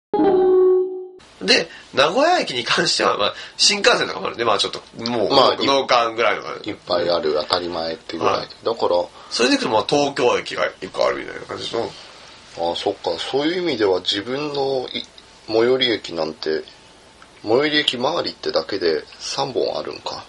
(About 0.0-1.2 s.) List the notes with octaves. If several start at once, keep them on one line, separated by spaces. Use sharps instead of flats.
G#4
D#4
G4
F#4